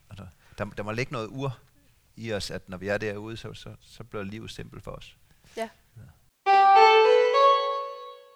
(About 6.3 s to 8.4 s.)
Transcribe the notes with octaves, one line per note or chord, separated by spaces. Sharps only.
G4
A4
B4
C#5